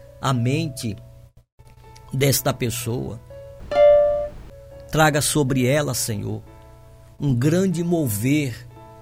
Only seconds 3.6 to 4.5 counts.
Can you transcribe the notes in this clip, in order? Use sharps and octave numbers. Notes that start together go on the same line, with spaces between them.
D5 F5